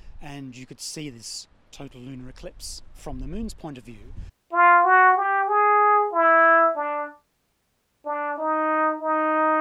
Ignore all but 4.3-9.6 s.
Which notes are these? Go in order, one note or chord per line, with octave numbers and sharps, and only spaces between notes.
F4
F#4
G4
G#4
E4
D4
D4
D#4
D#4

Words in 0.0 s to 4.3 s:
and you could see this total lunar eclipse from the moon's point of view,